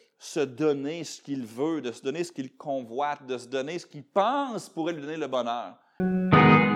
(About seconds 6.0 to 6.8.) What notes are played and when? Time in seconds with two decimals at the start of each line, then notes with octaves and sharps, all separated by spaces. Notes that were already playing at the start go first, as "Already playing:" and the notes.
Already playing: F#3
6.33 D#3 G#3 B3 D#4 G#4